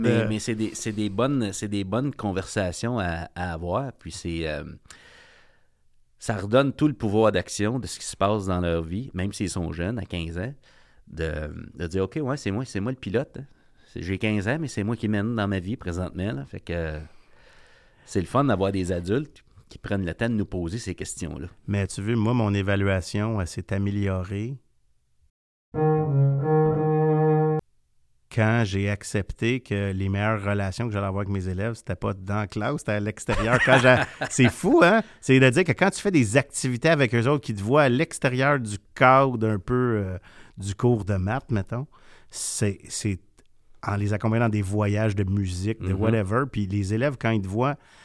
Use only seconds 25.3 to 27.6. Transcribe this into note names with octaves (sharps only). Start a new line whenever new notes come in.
D#3
C#3
D#3
D#3